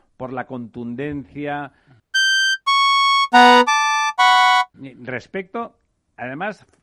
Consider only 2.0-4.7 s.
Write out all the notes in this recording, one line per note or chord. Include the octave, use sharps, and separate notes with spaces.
G6
C#6
B3 B4 F#5 A#5
A5 D6
F#5 B5 C#6